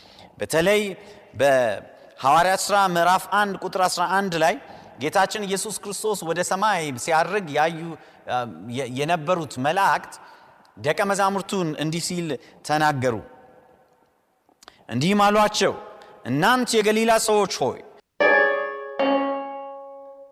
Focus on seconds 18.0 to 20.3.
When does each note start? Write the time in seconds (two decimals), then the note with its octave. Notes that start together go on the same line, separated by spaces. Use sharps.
18.20 G#4 C#5 D5
18.99 C#4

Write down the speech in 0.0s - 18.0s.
በተለይ በሐዋርያት ሥራ ምዕራፍ 1 ቁጥር 11 ላይ ጌታችን ኢየሱስ ክርስቶስ ወደ ሰማይ ሲያርግ ያዩ የነበሩት መላእክት ደቀ መዛሙርቱን እንዲህ ሲል ተናገሩ። እንዲህም አሏቸው፣ እናንት የገሊላ ሰዎች ሆይ